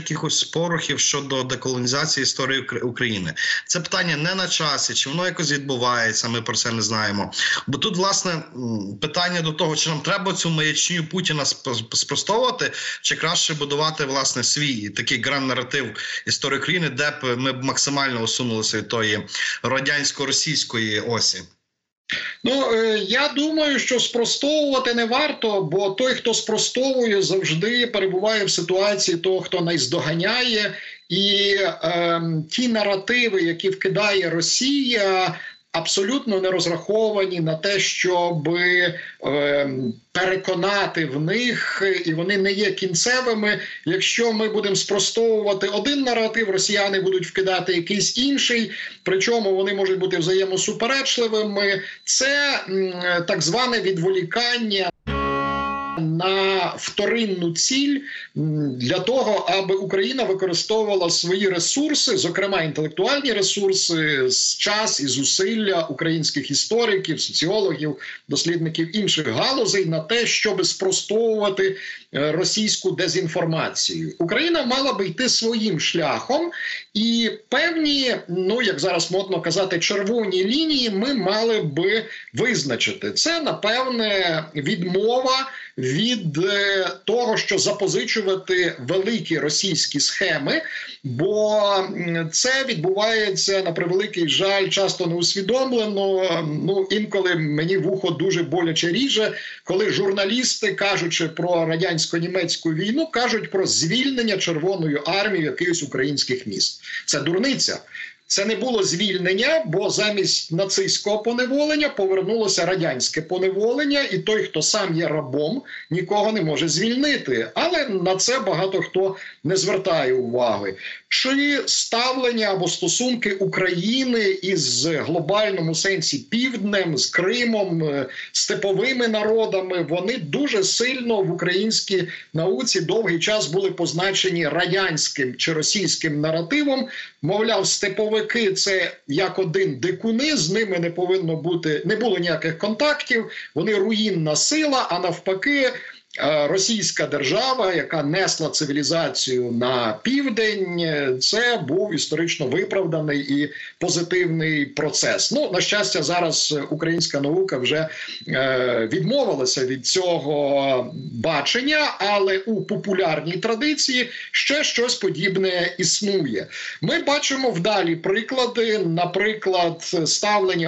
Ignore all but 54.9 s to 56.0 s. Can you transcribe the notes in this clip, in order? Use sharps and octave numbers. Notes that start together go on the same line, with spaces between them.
C#2 C#3 G#3 C#4